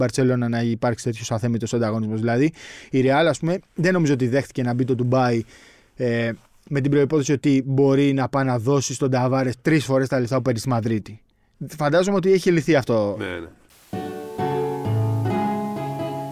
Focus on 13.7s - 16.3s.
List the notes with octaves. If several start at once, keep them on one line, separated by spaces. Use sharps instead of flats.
A3 D4 F#4
C#3 F#4 A4
A2
F#4
G#3 E4 G#4
C#3 E4 G#4
E4 G#4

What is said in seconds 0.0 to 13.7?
Μπαρσελόνα να υπάρξει τέτοιος αθέμητος ανταγωνισμός. Δηλαδή, η Ρεάλ, ας πούμε, δεν νομίζω ότι δέχτηκε να μπει το Ντουμπάι ε, με την προπόθεση ότι μπορεί να πάει να δώσει στον Ταβάρες τρεις φορές τα λεφτά που παίρνει στη Μαδρίτη. Φαντάζομαι ότι έχει λυθεί αυτό Ναι, ναι.